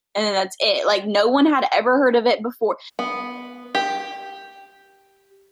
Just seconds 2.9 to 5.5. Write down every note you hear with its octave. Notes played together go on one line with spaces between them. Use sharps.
B3
G4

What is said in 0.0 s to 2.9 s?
And then that's it. Like no one had ever heard of it before.